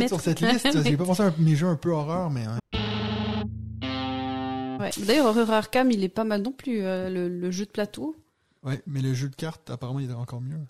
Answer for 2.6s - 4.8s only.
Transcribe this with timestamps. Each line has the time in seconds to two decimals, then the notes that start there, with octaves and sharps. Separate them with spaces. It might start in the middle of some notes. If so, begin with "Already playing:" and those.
2.74 E2 A2 G#3 A3
3.83 C3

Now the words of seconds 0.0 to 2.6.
mettre sur cette liste. J'ai pas pensé à mes jeux un peu horreur, mais ouais.